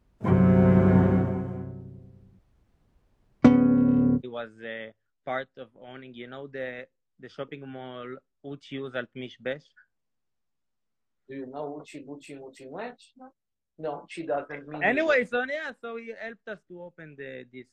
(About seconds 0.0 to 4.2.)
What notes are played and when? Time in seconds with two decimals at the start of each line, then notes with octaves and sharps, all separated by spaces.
0.24 G1 C2 C3 F#3
3.44 D1 B3 C#4